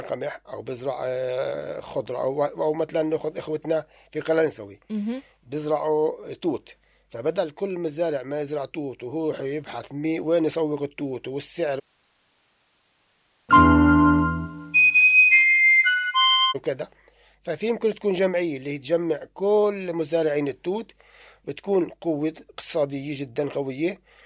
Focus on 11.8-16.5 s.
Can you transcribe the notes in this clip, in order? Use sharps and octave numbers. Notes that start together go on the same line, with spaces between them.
E2 D4 C6 F6
D#7
D#7
C7
F#6
C6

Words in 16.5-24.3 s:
وكذا ففي يمكن تكون جمعية اللي تجمع كل مزارعين التوت بتكون قوة اقتصادية جدا قوية